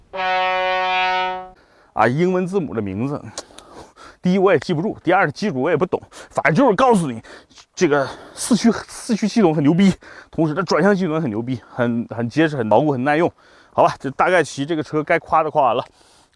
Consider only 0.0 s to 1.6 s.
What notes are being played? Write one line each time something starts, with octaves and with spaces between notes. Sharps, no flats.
F#3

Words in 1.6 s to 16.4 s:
啊英文字母的名字，第一我也记不住，第二记住我也不懂。反正就是告诉你，这个四驱四驱系统很牛逼，同时它转向系统很牛逼，很很结实、很牢固、很耐用。好吧，这大概其这个车该夸的夸完了，